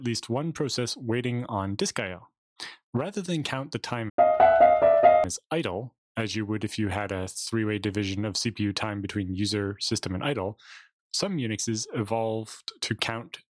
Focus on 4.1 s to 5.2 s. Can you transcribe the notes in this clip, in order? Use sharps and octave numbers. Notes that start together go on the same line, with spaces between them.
D#5 F5
E5 F#5
D#5 F5
D5 E5
D#5 F5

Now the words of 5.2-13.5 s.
as idle, as you would if you had a three way division of CPU time between user, system, and idle, some Unixes evolved to count